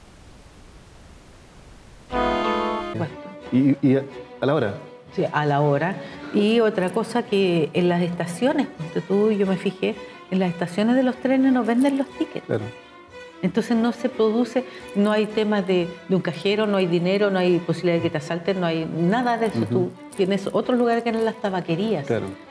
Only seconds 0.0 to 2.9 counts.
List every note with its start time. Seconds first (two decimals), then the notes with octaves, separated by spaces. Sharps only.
2.12 G#1 G#3 A3 B3 D#4 F4
2.44 A3 A4 B4 C#6 D#6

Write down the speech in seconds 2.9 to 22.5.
supuesto. Y, y a, a la hora. Sí, a la hora. Y otra cosa que en las estaciones, tú, yo me fijé, en las estaciones de los trenes no venden los tickets. Claro. Entonces no se produce, no hay temas de, de un cajero, no hay dinero, no hay posibilidad de que te asalten, no hay nada de eso. Tú tienes otro lugar que en las tabaquerías, Claro.